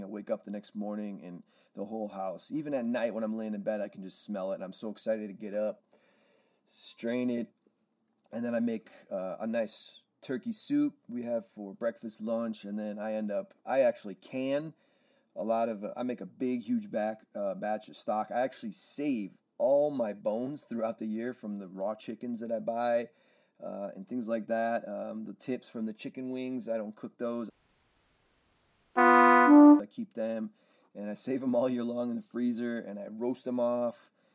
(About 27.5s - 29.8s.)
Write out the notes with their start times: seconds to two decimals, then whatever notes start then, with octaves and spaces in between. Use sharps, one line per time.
28.96 B3 F4
29.47 D4